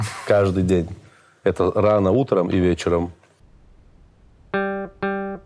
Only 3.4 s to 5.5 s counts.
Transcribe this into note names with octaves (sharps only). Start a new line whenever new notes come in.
G3
G3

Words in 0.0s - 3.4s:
каждый день. Это рано утром и вечером.